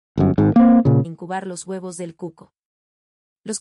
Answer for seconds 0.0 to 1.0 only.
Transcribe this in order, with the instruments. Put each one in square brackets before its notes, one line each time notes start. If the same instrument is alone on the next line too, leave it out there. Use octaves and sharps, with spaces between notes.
[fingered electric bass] G1 F#2
G#1 G#2
A#3 C4
A#2 C#3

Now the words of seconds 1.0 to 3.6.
incubar los huevos del cuco. Los